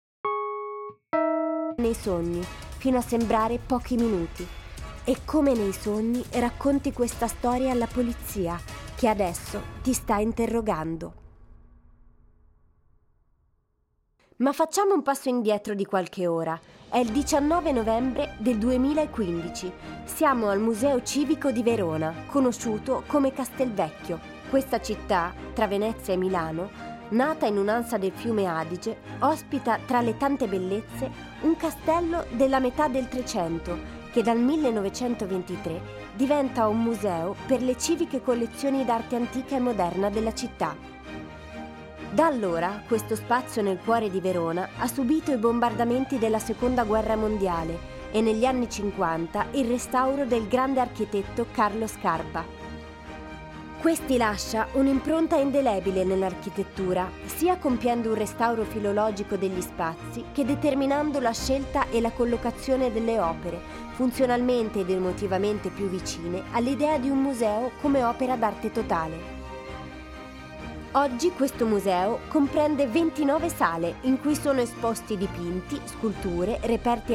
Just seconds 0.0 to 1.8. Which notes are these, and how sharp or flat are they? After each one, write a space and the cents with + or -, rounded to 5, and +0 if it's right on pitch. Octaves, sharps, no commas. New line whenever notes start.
G#4 +0 C#6 -10
D#4 +15 E5 +0